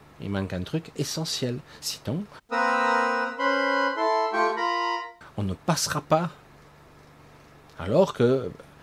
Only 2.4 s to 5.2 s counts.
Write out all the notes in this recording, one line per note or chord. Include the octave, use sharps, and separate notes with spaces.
A#3 C4 A#4 B4 D#6 E6
C#4 B4 C5 B5 C6
E4 A4 C6
A3 F4 G4 G5 C#6
F4 A#4 A#5 B5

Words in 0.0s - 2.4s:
Il manque un truc essentiel. Sinon,